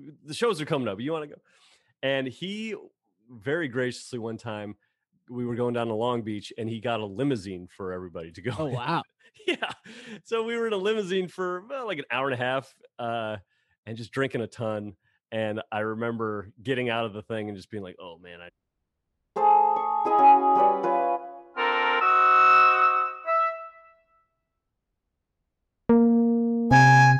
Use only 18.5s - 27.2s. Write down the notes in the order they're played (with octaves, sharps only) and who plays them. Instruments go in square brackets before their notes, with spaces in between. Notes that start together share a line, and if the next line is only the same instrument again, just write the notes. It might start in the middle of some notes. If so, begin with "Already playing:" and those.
[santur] A3 G#4 C5 A5
C#6
E4 G#4 D#5 G#5
C#4 F#4 G#4
G3 C#4 B4 D5
F4 B4 C#5
[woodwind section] C4 D4 F4 A4 A#4
F#4 C5 D#5 E6
E5
[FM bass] A#3
[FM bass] C3 [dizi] G#5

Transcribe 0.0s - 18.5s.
the shows are coming up, you want to go? And he very graciously one time we were going down to Long Beach, and he got a limousine for everybody to go. Oh wow! yeah. So we were in a limousine for well, like an hour and a half, uh, and just drinking a ton. And I remember getting out of the thing and just being like, "Oh man, I